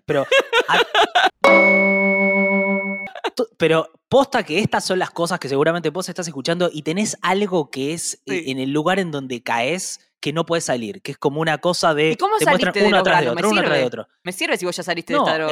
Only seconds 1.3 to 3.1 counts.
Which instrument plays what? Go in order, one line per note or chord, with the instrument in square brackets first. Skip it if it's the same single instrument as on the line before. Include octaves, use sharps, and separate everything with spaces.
[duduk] G3 [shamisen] E4 C#5 [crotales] C#7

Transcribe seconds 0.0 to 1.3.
Pero, a-